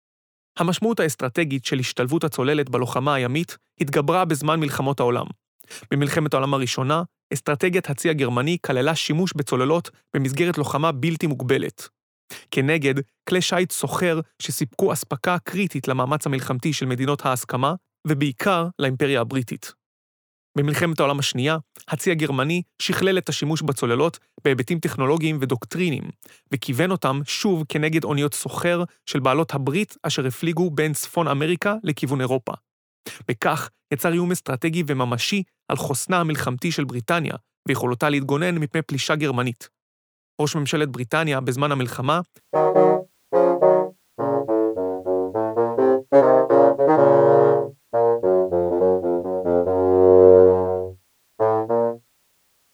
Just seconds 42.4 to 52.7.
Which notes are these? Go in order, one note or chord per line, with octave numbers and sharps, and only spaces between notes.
D#3 F#3
D#3 F#3
C#3 F3
D#3 F#3
A#2 C#3
A2
F#2
F#2
A2
A#2
A2 C3
C#3
C3 D#3
A#2 C#3
C#3
D#3
A#2 C#3
A#2
F#2
F2
F2
F#2
F2
F#2
F2
F#2
A2
A#2